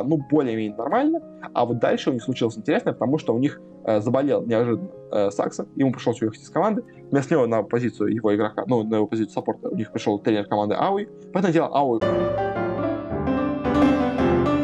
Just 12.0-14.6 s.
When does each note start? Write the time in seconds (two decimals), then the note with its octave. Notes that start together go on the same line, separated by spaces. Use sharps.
12.01 B1 A2 F3 D5
12.20 D5
12.38 G4
12.55 B1 A2 F3 F4
12.78 D4
12.83 E4
13.10 E1 D2 D3 G3
13.27 C4
13.37 D4
13.64 E1 D2 D3 G3 B3
13.74 D4
13.82 C4
14.00 B3
14.18 E1 D2 C3 F3 C4
14.46 D4